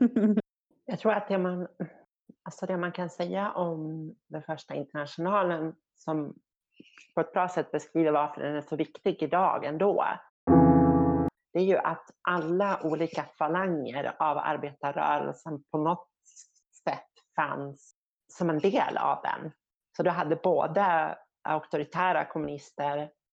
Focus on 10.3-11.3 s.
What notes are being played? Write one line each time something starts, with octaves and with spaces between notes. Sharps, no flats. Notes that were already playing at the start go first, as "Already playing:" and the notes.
F2 C#3 E3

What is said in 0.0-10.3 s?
Jag tror att det man, alltså det man kan säga om den första internationalen som på ett bra sätt beskriver varför den är så viktig idag ändå,